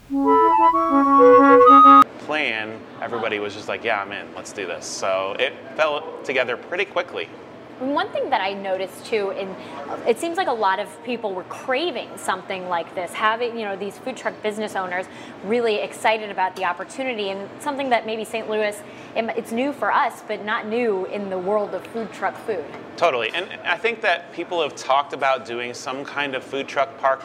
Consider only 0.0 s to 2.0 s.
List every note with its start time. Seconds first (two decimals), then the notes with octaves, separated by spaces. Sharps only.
0.10 C#4
0.25 A4 B5
0.41 E4
0.48 A5
0.56 E4 B5
0.71 E4 C#6
0.87 C#4
1.02 C#4
1.18 B4
1.34 C#4
1.49 B4
1.58 C#6
1.64 C#4 D#6
1.81 C#4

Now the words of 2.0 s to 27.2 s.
plan, everybody was just like, yeah, I'm in. Let's do this. So it fell together pretty quickly. And One thing that I noticed too, in it seems like a lot of people were craving something like this, having you know these food truck business owners really excited about the opportunity, and something that maybe St. Louis, it's new for us, but not new in the world of food truck food. Totally. And I think that people have talked about doing some kind of food truck park